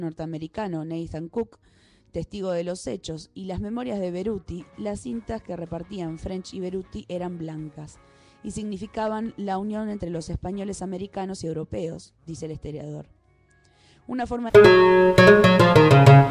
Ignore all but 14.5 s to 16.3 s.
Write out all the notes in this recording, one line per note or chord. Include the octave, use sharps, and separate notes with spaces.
G#3
F#3
F#3
G#3
F#3
F3
D#3
C#3
C#3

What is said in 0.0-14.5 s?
norteamericano, Nathan Cook, testigo de los hechos, y las memorias de Beruti, las cintas que repartían French y Beruti eran blancas y significaban la unión entre los españoles americanos y europeos, dice el historiador. Una forma